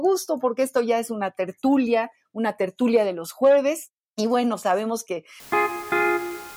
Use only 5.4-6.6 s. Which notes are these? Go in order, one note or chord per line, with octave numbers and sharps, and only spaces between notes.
F4 G#4
F4 G#4